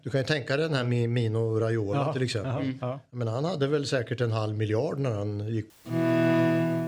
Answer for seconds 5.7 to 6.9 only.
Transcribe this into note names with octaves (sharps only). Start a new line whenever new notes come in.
B2 E3